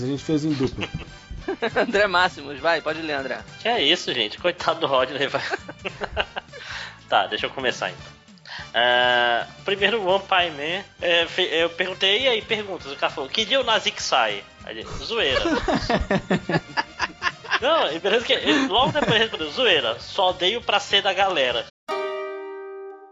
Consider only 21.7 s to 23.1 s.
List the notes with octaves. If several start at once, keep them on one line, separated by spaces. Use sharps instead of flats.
D#4 G4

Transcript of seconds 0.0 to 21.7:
A gente fez em dupla. André Máximos, vai, pode ler, André. Que é isso, gente? Coitado do Rodney. vai. tá, deixa eu começar então. Ah, primeiro, One Pie Man. é, fe- eu perguntei, e aí, perguntas? O cara falou: Que dia o Nazik sai? Aí ele, zoeira. Não, e beleza que ele logo depois respondeu: Zoeira, só odeio pra ser da galera.